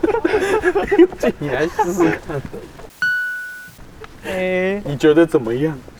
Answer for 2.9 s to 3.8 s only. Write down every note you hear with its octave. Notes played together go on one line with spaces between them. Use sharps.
F#6